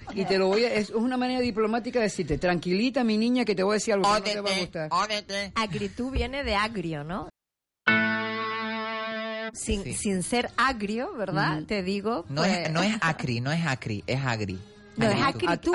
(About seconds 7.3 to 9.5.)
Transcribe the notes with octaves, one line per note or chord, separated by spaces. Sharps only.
A2 A3 A4 F#6